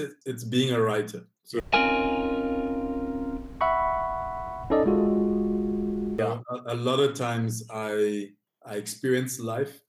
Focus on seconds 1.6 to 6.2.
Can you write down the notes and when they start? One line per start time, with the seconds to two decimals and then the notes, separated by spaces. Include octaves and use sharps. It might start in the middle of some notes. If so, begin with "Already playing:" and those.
1.74 C4 C#4 D#4 F4 A#4 G#5
3.61 E5 F#5 B5 C#6
4.70 C#4 D#4 A4 D5 D#5
4.86 G#3 F4 F#4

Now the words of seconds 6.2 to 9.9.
yeah. a, a, lot of times I, I experience life